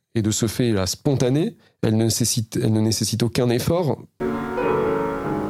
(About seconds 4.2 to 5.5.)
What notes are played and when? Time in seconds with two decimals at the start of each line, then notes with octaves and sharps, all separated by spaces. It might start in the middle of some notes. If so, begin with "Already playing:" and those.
Already playing: F#2 D3 F#3 A#3
4.57 B4
4.62 F#2 C#3 E3 A3 A#4
5.24 G2 D#3 G#3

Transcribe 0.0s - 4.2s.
et de ce fait la spontanée, elle ne nécessite, elle ne nécessite aucun effort,